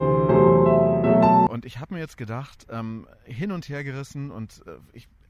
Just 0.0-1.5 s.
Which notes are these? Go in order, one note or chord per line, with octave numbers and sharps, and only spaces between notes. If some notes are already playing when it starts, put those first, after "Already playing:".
Already playing: D2 C3 E3 C5
E2 C3 F#3 A3 C5
E5
B2 F#3 A3 E5
A5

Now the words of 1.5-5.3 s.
Und ich habe mir jetzt gedacht, ähm, hin und her gerissen und äh, ich